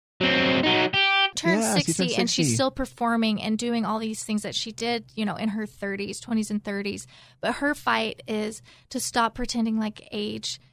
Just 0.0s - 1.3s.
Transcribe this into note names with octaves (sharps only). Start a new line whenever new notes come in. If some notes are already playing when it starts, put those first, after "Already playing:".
F#3 C4
F#3 D#4
G4